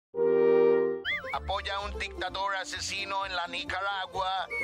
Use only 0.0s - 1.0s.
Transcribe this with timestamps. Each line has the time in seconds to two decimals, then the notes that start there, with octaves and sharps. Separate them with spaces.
0.16 F2 G4 A#4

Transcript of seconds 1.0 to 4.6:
apoya a un dictador asesino en la Nicaragua